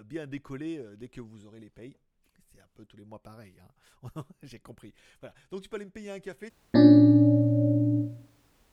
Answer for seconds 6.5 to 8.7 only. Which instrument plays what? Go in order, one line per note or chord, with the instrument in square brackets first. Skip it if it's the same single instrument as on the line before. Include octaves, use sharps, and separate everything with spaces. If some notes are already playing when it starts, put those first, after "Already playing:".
[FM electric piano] A#2 C#4 D4